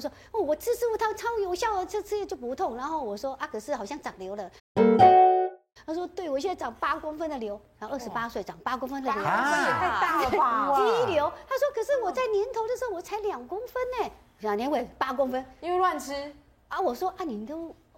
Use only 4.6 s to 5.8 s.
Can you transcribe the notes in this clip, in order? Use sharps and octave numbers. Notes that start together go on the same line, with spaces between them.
G3 A#3 A4
F#4 C#5 D#5 F#5 G5